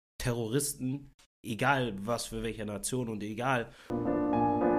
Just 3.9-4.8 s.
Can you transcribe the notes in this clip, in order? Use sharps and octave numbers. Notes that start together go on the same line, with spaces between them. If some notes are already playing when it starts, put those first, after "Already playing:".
Already playing: A#2 F3 B3 D4
F3 B3 D4
A#2 G#5
F3 B3 D4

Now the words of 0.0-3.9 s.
Terroristen, egal was für welche Nation und egal